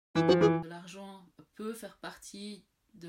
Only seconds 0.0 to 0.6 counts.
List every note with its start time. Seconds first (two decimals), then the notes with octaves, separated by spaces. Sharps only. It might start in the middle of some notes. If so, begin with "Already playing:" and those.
0.15 E3 E4
0.28 F3 F#4
0.41 E3 G#4